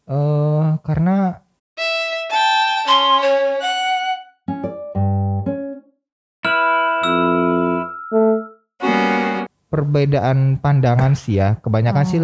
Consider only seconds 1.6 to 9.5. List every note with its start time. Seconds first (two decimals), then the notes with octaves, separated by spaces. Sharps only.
1.78 E5
2.30 G5 A5
2.88 C#4 C6
3.22 C#5
3.62 F#5 F#6
4.48 C#4
4.64 D5
4.95 G2
5.46 C#4
6.45 E4 B4 F6
7.03 F2 E6
8.12 A3
8.80 G3 A#3 B3 C#4 F#4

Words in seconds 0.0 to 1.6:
eh karena